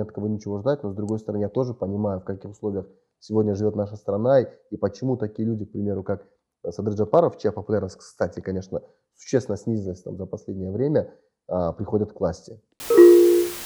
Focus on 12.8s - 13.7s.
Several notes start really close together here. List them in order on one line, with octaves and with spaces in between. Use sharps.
A#4 G#4 F4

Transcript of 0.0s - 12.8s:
от кого ничего ждать, но с другой стороны, я тоже понимаю, в каких условиях сегодня живет наша страна, и почему такие люди, к примеру, как Садыр Джапаров, чья популярность, кстати, конечно, существенно снизилась там, за последнее время, а, приходят к власти.